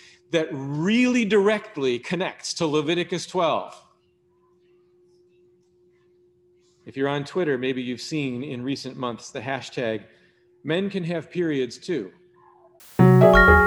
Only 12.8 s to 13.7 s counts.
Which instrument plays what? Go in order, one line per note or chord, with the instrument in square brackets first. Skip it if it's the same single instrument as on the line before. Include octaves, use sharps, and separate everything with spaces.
[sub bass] C3 [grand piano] F#3
[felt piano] G#4 D5 E5
[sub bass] F#1 [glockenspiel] C#6 F6 A#6
[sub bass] D#2 [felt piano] G#4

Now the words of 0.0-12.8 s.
that really directly connects to Leviticus 12. If you're on Twitter, maybe you've seen in recent months the hashtag men can have periods too,